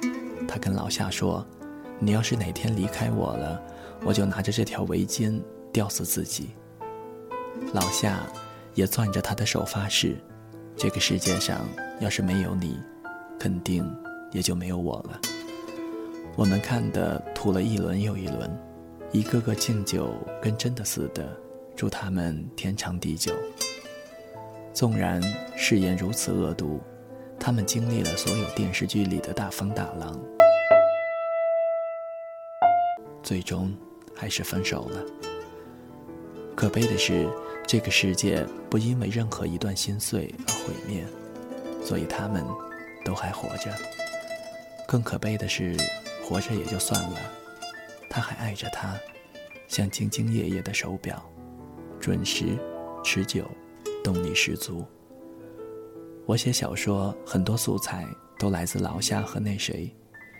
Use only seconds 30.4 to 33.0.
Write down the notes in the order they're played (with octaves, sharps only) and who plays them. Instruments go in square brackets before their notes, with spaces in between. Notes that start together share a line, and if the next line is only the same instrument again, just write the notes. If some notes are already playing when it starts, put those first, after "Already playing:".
Already playing: [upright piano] E5
E5
F5